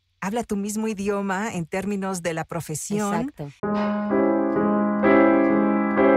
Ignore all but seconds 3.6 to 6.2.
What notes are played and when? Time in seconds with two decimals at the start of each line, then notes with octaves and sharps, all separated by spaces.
3.63 G#3
4.10 C#4 E4 G4 C5
4.56 G#3
5.03 C#4 E4 G4 C5
5.50 G#3
5.97 C#4 E4 G4 C5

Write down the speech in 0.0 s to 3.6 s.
habla tu mismo idioma en términos de la profesión, Exacto.